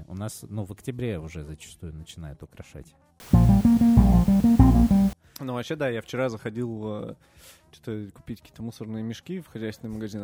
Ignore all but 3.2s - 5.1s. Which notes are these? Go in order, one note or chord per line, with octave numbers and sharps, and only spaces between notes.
A#1 A#2 F3
G3
A#3
A#3
A#1 A#2 G3
F3
G3
A#3
A#1 A#2 C4
A#3
G3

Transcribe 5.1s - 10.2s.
Ну, вообще, да, я вчера заходил э, что-то купить какие-то мусорные мешки в хозяйственный магазин,